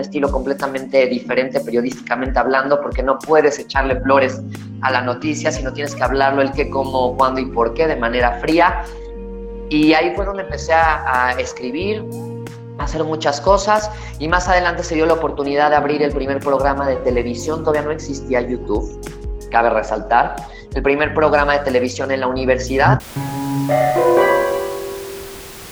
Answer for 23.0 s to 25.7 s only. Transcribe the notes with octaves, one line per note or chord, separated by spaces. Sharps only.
C#3
D5 D#5 F#5
F4 B4
G4 C#5 B5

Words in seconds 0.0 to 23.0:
estilo completamente diferente periodísticamente hablando, porque no puedes echarle flores a la noticia, sino tienes que hablarlo el qué, cómo, cuándo y por qué de manera fría. Y ahí fue donde empecé a, a escribir, hacer muchas cosas y más adelante se dio la oportunidad de abrir el primer programa de televisión, todavía no existía YouTube, cabe resaltar, el primer programa de televisión en la universidad.